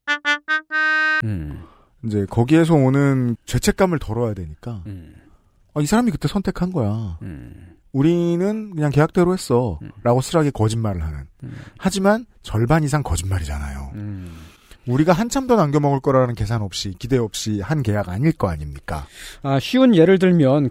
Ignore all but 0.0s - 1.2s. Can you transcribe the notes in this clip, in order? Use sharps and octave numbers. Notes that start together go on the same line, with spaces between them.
D4
D4
D#4
D#4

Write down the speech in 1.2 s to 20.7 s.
음. 이제 거기에서 오는 죄책감을 덜어야 되니까, 음. 아, 이 사람이 그때 선택한 거야. 음. 우리는 그냥 계약대로 했어. 음. 라고 쓰라게 거짓말을 하는. 음. 하지만 절반 이상 거짓말이잖아요. 음. 우리가 한참 더 남겨 먹을 거라는 계산 없이, 기대 없이 한 계약 아닐 거 아닙니까? 아, 쉬운 예를 들면